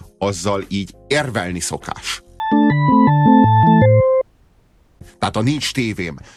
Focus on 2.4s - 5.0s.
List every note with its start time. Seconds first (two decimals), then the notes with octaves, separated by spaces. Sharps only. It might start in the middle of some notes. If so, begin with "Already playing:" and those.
Already playing: A5
2.52 A3 D4
2.70 D3 B5
2.88 A3 C4
3.07 D3 A5
3.25 A3 C4
3.44 A2
3.63 E3 A3
3.81 A2 C5